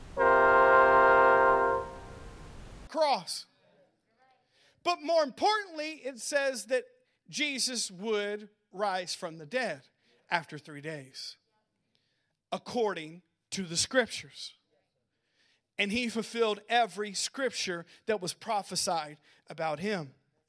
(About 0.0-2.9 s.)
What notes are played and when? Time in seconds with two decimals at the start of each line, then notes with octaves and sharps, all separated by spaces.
0.19 C3 F4 A#4 C5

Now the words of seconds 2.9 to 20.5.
cross. But more importantly, it says that Jesus would rise from the dead after three days. according to the scriptures. And he fulfilled every scripture that was prophesied about him.